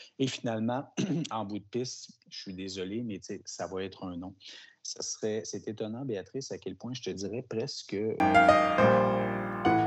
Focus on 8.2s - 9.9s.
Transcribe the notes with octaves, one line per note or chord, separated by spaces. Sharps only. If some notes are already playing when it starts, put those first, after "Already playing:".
Already playing: G#1 F#2 D#3 G5
F5
D#5
A#1 A#2 G3 C5
A2 E3 F#5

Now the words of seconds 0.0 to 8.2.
Et finalement, en bout de piste, je suis désolé, mais ça va être un non. C'est étonnant, Béatrice, à quel point je te dirais presque,